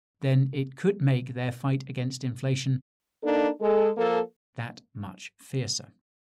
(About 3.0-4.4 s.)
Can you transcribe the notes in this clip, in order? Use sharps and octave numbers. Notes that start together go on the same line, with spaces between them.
A#3 D4 D#4 A4
G#3 A4
F3 A#3 A4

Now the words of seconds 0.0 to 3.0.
then it could make their fight against inflation